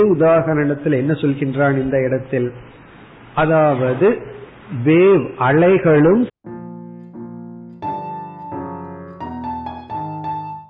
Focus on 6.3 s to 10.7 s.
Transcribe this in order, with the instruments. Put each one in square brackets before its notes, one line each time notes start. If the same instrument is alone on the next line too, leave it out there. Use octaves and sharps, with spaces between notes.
[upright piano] A#2 F3
A#2 F3
G2 D3 F3 A5
F#2 C#3 F3
E2 B2 A#5
A5
G#5
G#2 D#3 A5
A5